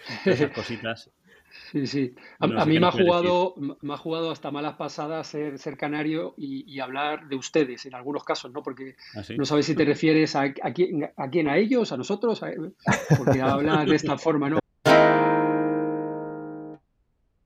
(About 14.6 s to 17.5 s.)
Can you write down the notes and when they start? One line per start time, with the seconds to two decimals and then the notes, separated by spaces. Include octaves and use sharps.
14.86 D#3 G#3 A#3 C4 D#4 E4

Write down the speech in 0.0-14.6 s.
esas cositas. Sí, sí. A, mí me ha, jugado, me ha jugado hasta malas pasadas ser, ser canario y, hablar de ustedes en algunos casos, ¿no? Porque ¿Ah, no sabes si te refieres a, a, quién, a quién, a ellos, a nosotros, porque habla de esta forma, ¿no?